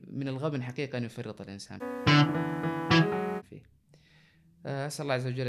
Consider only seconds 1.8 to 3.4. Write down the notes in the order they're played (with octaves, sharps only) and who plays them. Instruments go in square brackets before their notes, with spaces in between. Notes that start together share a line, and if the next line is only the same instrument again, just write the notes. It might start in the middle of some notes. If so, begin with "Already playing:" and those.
Already playing: [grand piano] B3 C#4
[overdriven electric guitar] D3 [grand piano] E3
[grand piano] D3
E3
E3
[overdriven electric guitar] E3 [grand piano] F#3
[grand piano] G#3
F#3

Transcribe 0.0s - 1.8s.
من الغبن حقيقة أن يفرط الإنسان